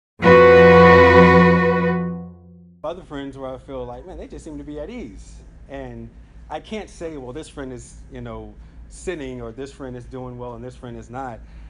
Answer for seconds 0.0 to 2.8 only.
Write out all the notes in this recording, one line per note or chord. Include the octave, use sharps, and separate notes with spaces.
F2 F3 F#4 B4